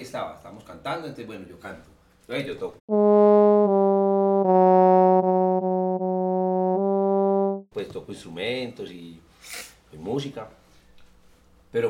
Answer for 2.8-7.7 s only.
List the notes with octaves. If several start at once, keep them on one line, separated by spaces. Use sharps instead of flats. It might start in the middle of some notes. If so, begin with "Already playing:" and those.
G#3
G3
F#3
F#3
F#3
F#3
G3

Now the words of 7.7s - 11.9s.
pues, toco instrumentos y, y música, pero